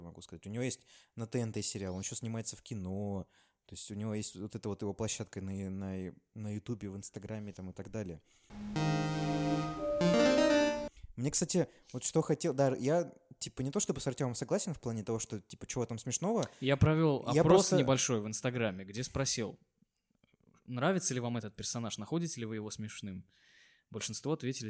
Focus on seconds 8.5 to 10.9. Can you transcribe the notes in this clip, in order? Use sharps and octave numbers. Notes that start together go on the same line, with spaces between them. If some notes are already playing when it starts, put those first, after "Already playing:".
G#3
D#3 D4 G#4 C5 F5
G#3
D4 G#4 C5 F5
D#4
G4 D5
F3 D#4
A#3
D4
C4 G4 D5
D#4
A#3 D4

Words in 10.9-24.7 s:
Мне, кстати, вот что хотел, да, я, типа, не то чтобы с Артемом согласен в плане того, что, типа, чего там смешного. Я провел опрос Я просто- небольшой в Инстаграме, где спросил, нравится ли вам этот персонаж, находите ли вы его смешным. Большинство ответили,